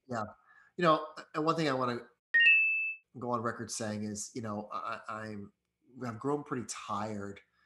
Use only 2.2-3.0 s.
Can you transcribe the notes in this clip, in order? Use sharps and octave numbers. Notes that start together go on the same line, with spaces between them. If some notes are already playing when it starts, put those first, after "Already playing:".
A#6
F7
E7